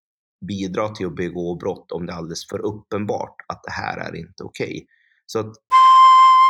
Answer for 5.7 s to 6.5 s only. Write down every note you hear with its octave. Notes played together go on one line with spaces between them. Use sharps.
C6